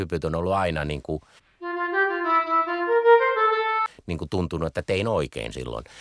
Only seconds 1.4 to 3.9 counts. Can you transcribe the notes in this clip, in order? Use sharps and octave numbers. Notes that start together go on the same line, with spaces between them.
F4
F4
G4
F4
E4
E4
F4
A#4
A#4
C5
A4
A4